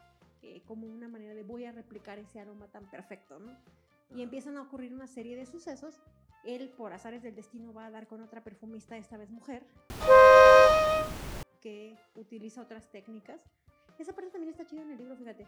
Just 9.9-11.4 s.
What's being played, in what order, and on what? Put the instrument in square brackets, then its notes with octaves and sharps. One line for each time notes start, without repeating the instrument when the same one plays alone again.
[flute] C5 [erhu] D#5